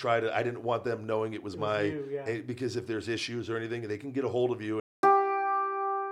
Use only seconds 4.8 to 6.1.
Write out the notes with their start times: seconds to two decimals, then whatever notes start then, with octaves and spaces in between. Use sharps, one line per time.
5.03 G4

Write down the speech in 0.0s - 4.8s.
try to. I didn't want them knowing it was was my you, yeah. eh, because if there's issues or anything, they can get a hold of you.